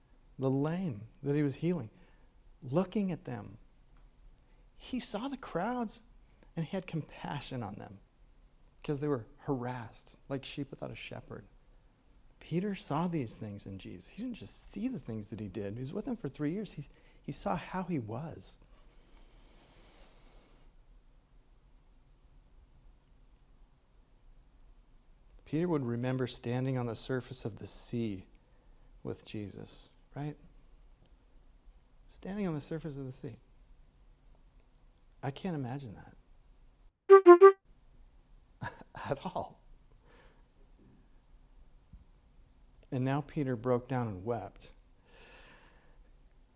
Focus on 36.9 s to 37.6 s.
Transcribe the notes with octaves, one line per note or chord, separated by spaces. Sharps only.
G4
F4
G4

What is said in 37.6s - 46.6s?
that at all. And now Peter broke down and wept.